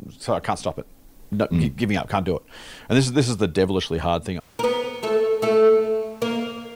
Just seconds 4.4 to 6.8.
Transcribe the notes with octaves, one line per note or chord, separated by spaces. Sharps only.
A#4
B3 B4
A3 A4
A3 A4
A#3 A#4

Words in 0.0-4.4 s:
so I can't stop it. No, mm. gi- giving up, can't do it. And this is this is the devilishly hard thing.